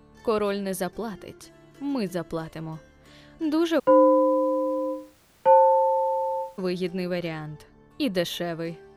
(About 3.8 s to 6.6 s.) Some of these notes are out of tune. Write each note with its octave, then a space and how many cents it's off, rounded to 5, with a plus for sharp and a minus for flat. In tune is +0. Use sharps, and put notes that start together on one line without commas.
D#4 -45 C5 +0 B5 +25
C5 +25 A5 +10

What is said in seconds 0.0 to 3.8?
Король не заплатить, ми заплатимо. Дуже